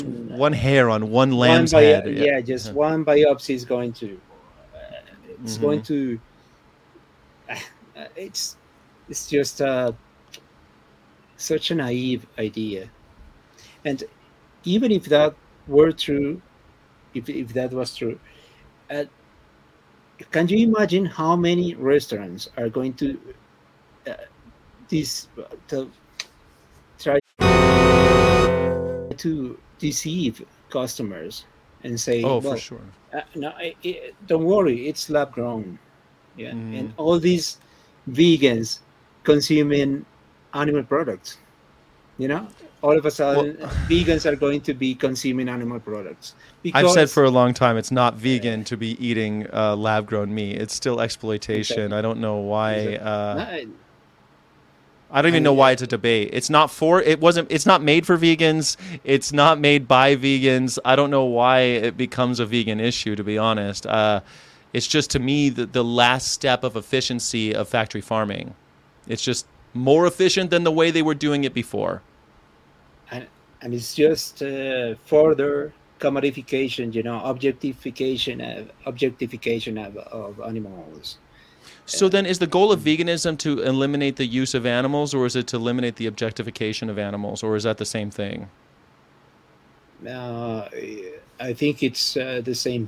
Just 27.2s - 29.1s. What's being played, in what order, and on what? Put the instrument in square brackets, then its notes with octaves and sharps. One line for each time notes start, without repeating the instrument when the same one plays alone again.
[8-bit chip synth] G1 F#4 D#6 [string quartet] F2 C3 [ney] B4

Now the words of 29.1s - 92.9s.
to deceive customers and say oh well, for sure uh, no I, I- don't worry it's lab grown yeah Mhm. and all these vegans consuming animal products. You know, all of a sudden, vegans are going to be consuming animal products. Because I've said for a long time it's not vegan to be eating uh, lab-grown meat. It's still exploitation. Exactly. I don't know why. Uh, No, I don't even And know why it's a debate. It's not for. It wasn't. It's not made for vegans. It's not made by vegans. I don't know why it becomes a vegan issue. To be honest, uh, it's just to me the, the last step of efficiency of factory farming. It's just more efficient than the way they were doing it before. And, it's just uh, further commodification, you know, objectification of objectification of, of animals. So then, is the goal of veganism to eliminate the use of animals, or is it to eliminate the objectification of animals, or is that the same thing? Uh, I think it's uh, the same